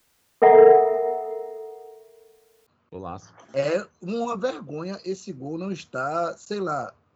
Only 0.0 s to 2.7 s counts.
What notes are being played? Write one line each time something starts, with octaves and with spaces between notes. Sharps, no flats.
A4 A#4 E5 F#5 A#5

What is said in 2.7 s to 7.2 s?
Golaço. é uma vergonha esse gol não está, sei lá,